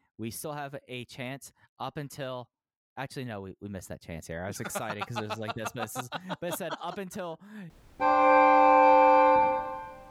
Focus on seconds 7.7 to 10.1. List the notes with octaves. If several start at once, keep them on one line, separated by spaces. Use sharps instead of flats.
D4 C5 G5